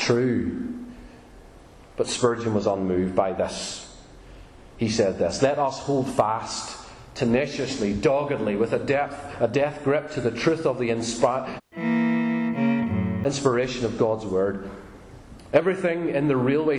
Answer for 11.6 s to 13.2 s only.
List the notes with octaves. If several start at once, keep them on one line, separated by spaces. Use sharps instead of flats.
E3 A#3
C#3 A#3
F#2 A2